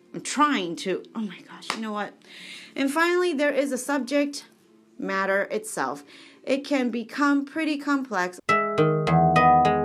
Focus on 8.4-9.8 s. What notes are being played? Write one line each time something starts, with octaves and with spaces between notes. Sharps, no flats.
G#3 E5
D#3
E2
B3 D#5
G#3